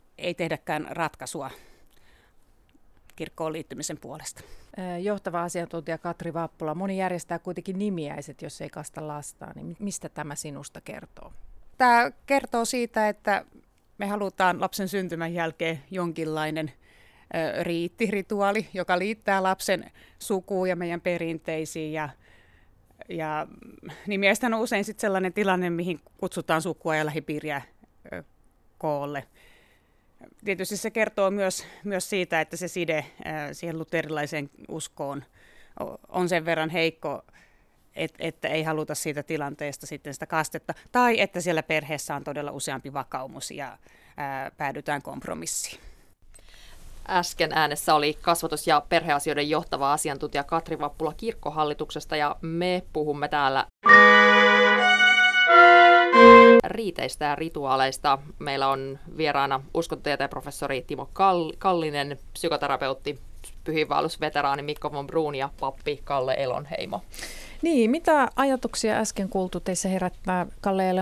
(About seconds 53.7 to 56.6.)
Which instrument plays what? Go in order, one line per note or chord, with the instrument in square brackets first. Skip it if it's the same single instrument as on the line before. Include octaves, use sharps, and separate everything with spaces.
[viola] G#3 B4 [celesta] D6 A#6
[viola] F#5
[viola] F4 B4 [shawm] F5
[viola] A#3 C5 [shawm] C6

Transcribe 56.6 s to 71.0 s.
riiteistä ja rituaaleista. Meillä on vieraana uskontotieteen professori Timo Kallinen, psykoterapeutti, pyhiinvaellusveteraani Mikko von Bruun ja pappi Kalle Elonheimo. Niin, mitä ajatuksia äsken kuultu teissä herättää Kalle